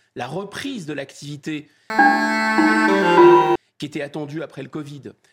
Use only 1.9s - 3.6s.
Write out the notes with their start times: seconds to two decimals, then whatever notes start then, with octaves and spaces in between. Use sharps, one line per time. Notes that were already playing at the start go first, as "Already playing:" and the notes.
Already playing: A3
1.99 D4
2.58 D#4
2.88 G3
3.03 F3
3.17 D#3 F4